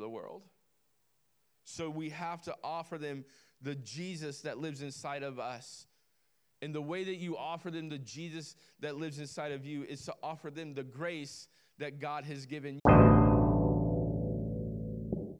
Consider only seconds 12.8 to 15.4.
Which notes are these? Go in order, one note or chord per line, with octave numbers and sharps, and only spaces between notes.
A1 D2 G2 B2 C5 D#5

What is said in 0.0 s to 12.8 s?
the world. So we have to offer them the Jesus that lives inside of us. And the way that you offer them the Jesus that lives inside of you is to offer them the grace that God has given